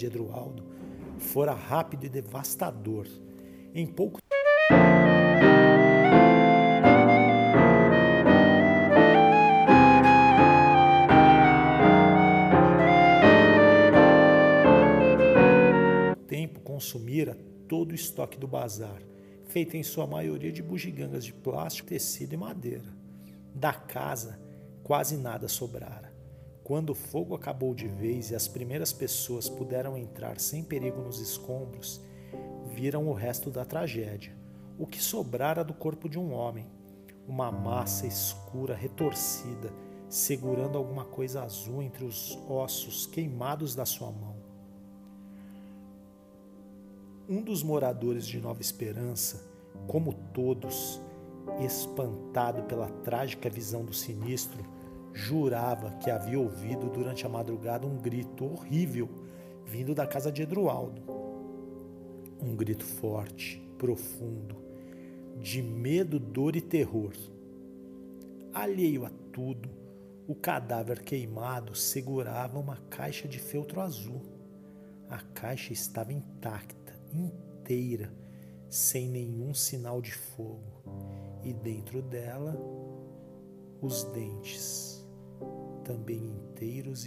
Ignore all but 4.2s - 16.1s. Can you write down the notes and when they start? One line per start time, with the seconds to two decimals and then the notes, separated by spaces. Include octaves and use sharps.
4.31 C#5
4.44 D5
4.57 D#5
4.69 F2 D3 F3 A#3 C#4 E5
5.06 D#5
5.34 E5
5.41 C3 D#3 G3 D#5
5.76 E5
6.04 F#5
6.12 E3 A3 C4 F4 F5
6.82 A#2 G3 B3 D4 F5
6.95 F#5
7.06 F5
7.17 F#5
7.28 F5
7.54 E2 C#3 F3 A#3 E5
7.90 D#5
8.25 G2 D#3 G3 B3 D4 D#5
8.60 E5
8.89 D5
8.96 E3 A3 D4 F4 A4 D#5
9.14 G5
9.32 G#5
9.49 G5
9.67 E2 C3 E3 G3 C4 G#5
10.03 G#5
10.31 G5
10.37 F2 D3 F3 G#5
10.74 G5
11.09 C#2 C3 D#3 G5
11.44 F#5
11.80 F#2 D#3 G#3 F5
12.15 F#5
12.51 D#2 C#3 F3
12.78 E5
12.87 F5
13.22 G#2 F3 A3 D4 G4 D#5
13.57 D5
13.93 D#3 G3 C4 F4 A4 D5
14.64 D2 C#3 F3 A3 D4 C5
14.82 C#5
15.00 C5
15.18 C5
15.35 D3 F#3 A#3 C#4 F#4 B4
15.71 A#4